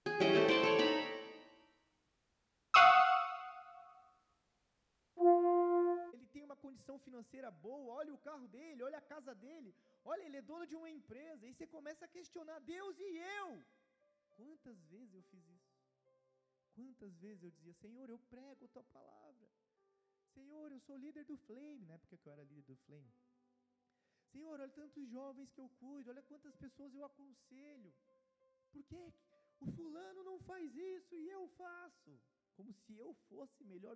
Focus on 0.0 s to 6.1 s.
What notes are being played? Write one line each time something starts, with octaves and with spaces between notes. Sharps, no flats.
G#4
G3 C#4 E4 D#5
A3 E4 A4 C5
C5 D5 G5 A5
A4 C#5 D5
D#4 A#5 B5
F5 F#5 C#6 D#6 E6
F4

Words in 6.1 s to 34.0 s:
ele tem uma condição financeira boa, olha o carro dele, olha a casa dele, olha, ele é dono de uma empresa, e você começa a questionar, Deus e eu? Quantas vezes eu fiz isso? Quantas vezes eu dizia, Senhor, eu prego a tua palavra. Senhor, eu sou líder do Flame, na época que eu era líder do Flame. Senhor, olha tantos jovens que eu cuido, olha quantas pessoas eu aconselho. Por que o fulano não faz isso e eu faço? como se eu fosse melhor